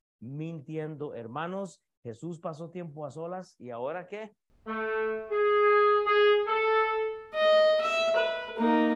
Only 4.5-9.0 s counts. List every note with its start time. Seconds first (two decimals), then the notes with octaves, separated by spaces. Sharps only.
4.67 A3
5.30 G#4
6.06 G#4
6.47 A4
7.34 D#5
7.81 E5
8.16 B4
8.58 A#3 D#4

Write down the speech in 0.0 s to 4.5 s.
mintiendo. Hermanos, Jesús pasó tiempo a solas y ahora que